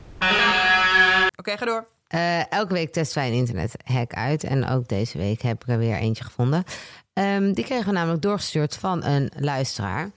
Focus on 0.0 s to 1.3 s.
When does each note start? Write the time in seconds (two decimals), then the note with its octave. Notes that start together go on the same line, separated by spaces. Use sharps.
0.22 F#3
0.31 G#3
0.39 A#3
0.47 F#3